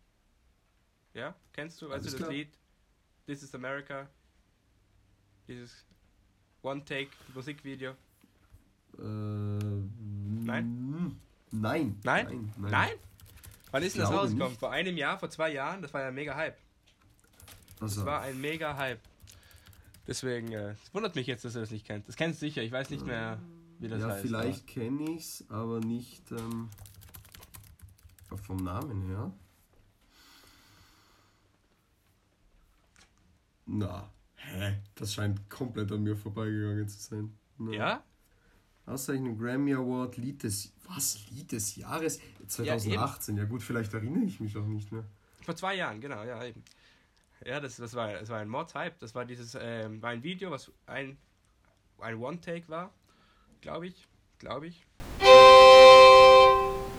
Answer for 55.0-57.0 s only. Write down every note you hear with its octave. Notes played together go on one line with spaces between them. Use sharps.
G4 C5